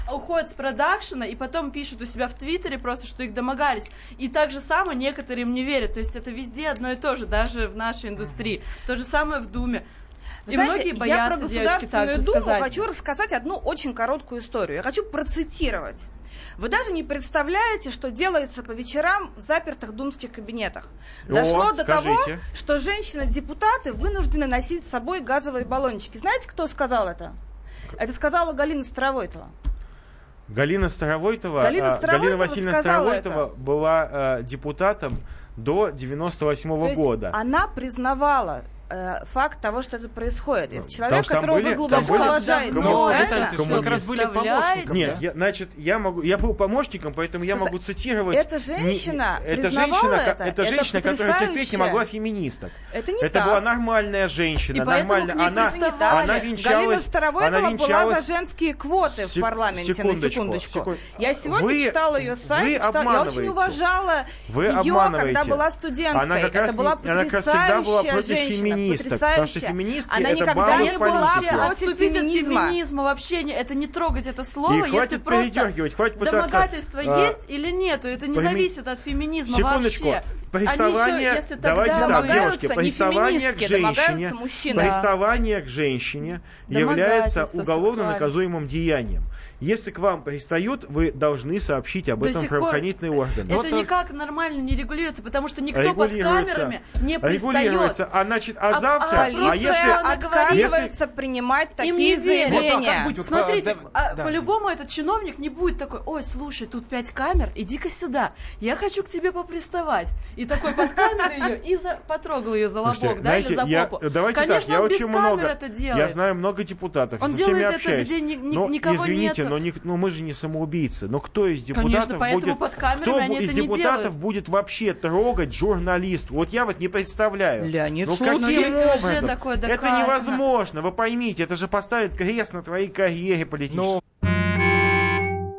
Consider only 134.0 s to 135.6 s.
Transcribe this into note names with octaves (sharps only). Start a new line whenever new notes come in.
F#2 F3 G#3
E4 F4 G4 C#7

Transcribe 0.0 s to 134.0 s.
уходят с продакшена, и потом пишут у себя в Твиттере просто, что их домогались. И так же самое некоторые им не верят. То есть это везде одно и то же, даже в нашей индустрии. То же самое в Думе. И Знаете, многие я боятся про девочки Государственную Думу сказать. хочу рассказать одну очень короткую историю. Я хочу процитировать. Вы даже не представляете, что делается по вечерам в запертых думских кабинетах. О, Дошло до того, что женщины-депутаты вынуждены носить с собой газовые баллончики. Знаете, кто сказал это? Это сказала Галина Старовойтова. Галина Старовойтова, Галина а, Старовойтова Галина Васильевна Старовойтова была а, депутатом до 98 То есть года. она признавала э, факт того, что это происходит. Это человек, Потому что там которого были- вы глубоко были- уважаете. Но, это Виталий, всё мы как раз были помощником. Нет, я, значит, я могу, я был помощником, поэтому я Просто могу цитировать. эта не- женщина это признавала женщина, это? это Это женщина, которая терпеть не могла феминисток. Это не это так. была нормальная женщина, И поэтому нормальная. к ней Она, приставали. она Галина венчалась. Старовойтова она была венчалась- за женские квоты в парламенте, секундочку, на секундочку. секунд- Я сегодня Вы- читала ее сайт, вы читала- я очень уважала Вы ее, когда была студенткой. Она как раз это была не- она как раз всегда была потрясающая против женщина, феминисток, потому что феминистки Она это никогда не была против отступить феминизма. от феминизма вообще не, это не трогать это слово, И если хватит просто передергивать, хватит пытаться, домогательство а, есть или нету, это не пойми- зависит от феминизма Секундочку. вообще. Приставание, Они еще, если давайте так, девушки, приставание к женщине, приставание к женщине является уголовно наказуемым деянием. Если к вам пристают, вы должны сообщить об До этом пор правоохранительные органы. Это Вот так. никак нормально не регулируется, потому что никто под камерами не пристает. Регулируется. А значит, а, А- завтра, а а, если... отказывается принимать Им такие не верят. Вот, а заявления. Смотрите, да, а, да. по-любому этот чиновник не будет такой, ой, слушай, тут пять камер, иди-ка сюда, я хочу к тебе поприставать. И такой под камерой ее, и за, потрогал ее за лобок, да, знаете, или за я, попу. давайте Конечно, так, я он очень без много, это делает. я знаю много депутатов, Он со всеми делает общаюсь. это, где ни, ни, но, никого извините, нет. но ну мы же не самоубийцы. Но кто из депутатов Конечно, поэтому будет, под камерами кто они из это не депутатов будет вообще трогать журналист? Вот я вот не представляю. Леонид ну Слуцкий. каким образом? такое это невозможно. Вы поймите, это же поставит крест на твоей карьере политической.